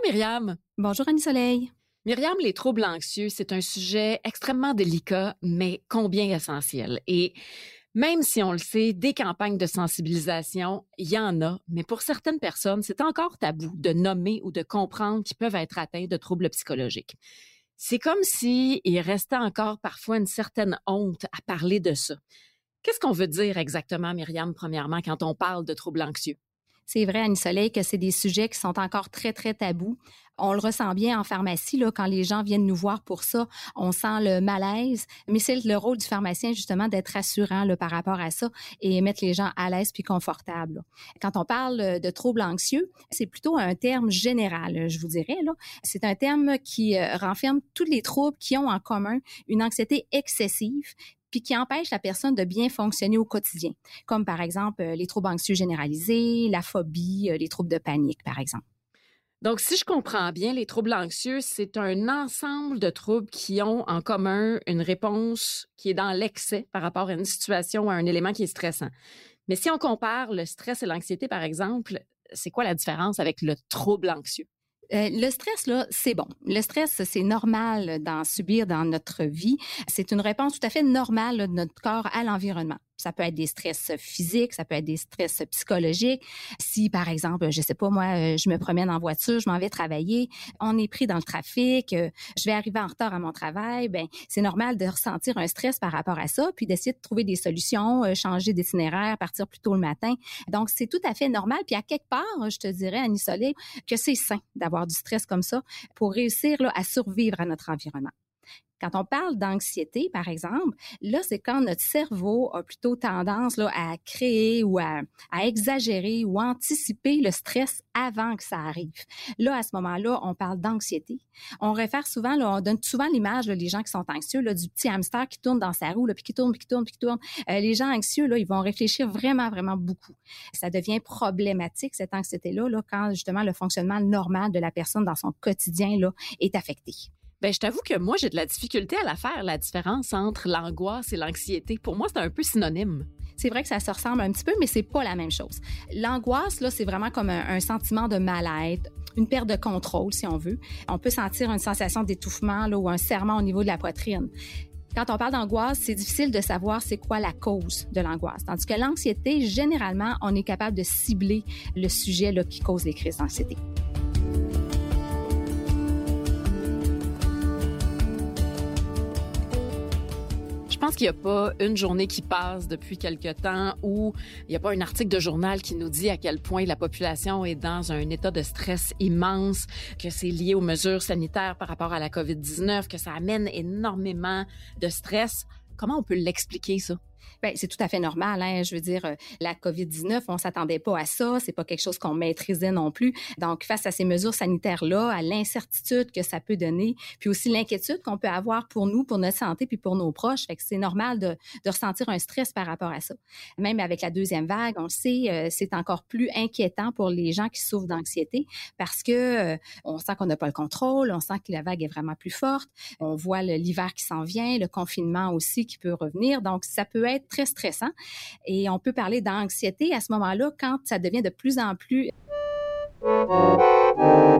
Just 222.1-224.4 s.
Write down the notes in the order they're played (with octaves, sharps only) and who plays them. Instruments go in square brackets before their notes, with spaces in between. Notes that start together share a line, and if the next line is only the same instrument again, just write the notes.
[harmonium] D5
A3 A4 B4 C#5
G2 F3 F#4 C#5 A#5
F#4 A4 B4 C5 F#5 G5
D3 D#3 C4 D#4 G4 G#5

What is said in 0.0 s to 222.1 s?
Myriam. Bonjour Annie Soleil. Myriam, les troubles anxieux, c'est un sujet extrêmement délicat, mais combien essentiel. Et même si on le sait, des campagnes de sensibilisation, il y en a, mais pour certaines personnes, c'est encore tabou de nommer ou de comprendre qu'ils peuvent être atteints de troubles psychologiques. C'est comme si il restait encore parfois une certaine honte à parler de ça. Qu'est-ce qu'on veut dire exactement, Myriam, premièrement, quand on parle de troubles anxieux? C'est vrai, Annie Soleil, que c'est des sujets qui sont encore très, très tabous. On le ressent bien en pharmacie, là, quand les gens viennent nous voir pour ça, on sent le malaise. Mais c'est le rôle du pharmacien, justement, d'être rassurant là, par rapport à ça et mettre les gens à l'aise puis confortables. Quand on parle de troubles anxieux, c'est plutôt un terme général, je vous dirais. Là. C'est un terme qui euh, renferme tous les troubles qui ont en commun une anxiété excessive puis qui empêche la personne de bien fonctionner au quotidien, comme par exemple euh, les troubles anxieux généralisés, la phobie, euh, les troubles de panique, par exemple. Donc, si je comprends bien, les troubles anxieux, c'est un ensemble de troubles qui ont en commun une réponse qui est dans l'excès par rapport à une situation ou à un élément qui est stressant. Mais si on compare le stress et l'anxiété, par exemple, c'est quoi la différence avec le trouble anxieux? Euh, le stress, là, c'est bon. Le stress, c'est normal d'en subir dans notre vie. C'est une réponse tout à fait normale de notre corps à l'environnement. Ça peut être des stress physiques, ça peut être des stress psychologiques. Si, par exemple, je sais pas, moi, euh, je me promène en voiture, je m'en vais travailler, on est pris dans le trafic, euh, je vais arriver en retard à mon travail, ben c'est normal de ressentir un stress par rapport à ça, puis d'essayer de trouver des solutions, euh, changer d'itinéraire, partir plus tôt le matin. Donc, c'est tout à fait normal. Puis à quelque part, je te dirais, Annie Soleil, que c'est sain d'avoir du stress comme ça pour réussir là, à survivre à notre environnement. Quand on parle d'anxiété, par exemple, là, c'est quand notre cerveau a plutôt tendance là, à créer ou à, exagérer ou anticiper le stress avant que ça arrive. Là, à ce moment-là, on parle d'anxiété. On réfère souvent, là, on donne souvent l'image, les gens qui sont anxieux, là, du petit hamster qui tourne dans sa roue, là, puis qui tourne, puis qui tourne, puis qui tourne. Euh, les gens anxieux, là, ils vont réfléchir vraiment, vraiment beaucoup. Ça devient problématique, cette anxiété-là, là, quand justement le fonctionnement normal de la personne dans son quotidien là, est affecté. Ben, je t'avoue que moi, j'ai de la difficulté à la faire, la différence entre l'angoisse et l'anxiété. Pour moi, c'est un peu synonyme. C'est vrai que ça se ressemble un petit peu, mais c'est pas la même chose. L'angoisse, là, c'est vraiment comme un, sentiment de mal-être, une perte de contrôle, si on veut. On peut sentir une sensation d'étouffement, là, ou un serrement au niveau de la poitrine. Quand on parle d'angoisse, c'est difficile de savoir c'est quoi la cause de l'angoisse. Tandis que l'anxiété, généralement, on est capable de cibler le sujet là, qui cause les crises d'anxiété. Pense qu'il n'y a pas une journée qui passe depuis quelque temps où il n'y a pas un article de journal qui nous dit à quel point la population est dans un état de stress immense, que c'est lié aux mesures sanitaires par rapport à la COVID-19, que ça amène énormément de stress. Comment on peut l'expliquer ça? Ben, c'est tout à fait normal. Hein? Je veux dire, euh, la COVID-19, on s'attendait pas à ça. C'est pas quelque chose qu'on maîtrisait non plus. Donc, face à ces mesures sanitaires-là, à l'incertitude que ça peut donner, puis aussi l'inquiétude qu'on peut avoir pour nous, pour notre santé, puis pour nos proches, fait que c'est normal de, de, ressentir un stress par rapport à ça. Même avec la deuxième vague, on le sait, euh, c'est encore plus inquiétant pour les gens qui souffrent d'anxiété parce que euh, on sent qu'on n'a pas le contrôle, on sent que la vague est vraiment plus forte. On voit l'hiver qui s'en vient, le confinement aussi qui peut revenir. Donc, ça peut être être très stressant. Et on peut parler d'anxiété à ce moment-là quand ça devient de plus en plus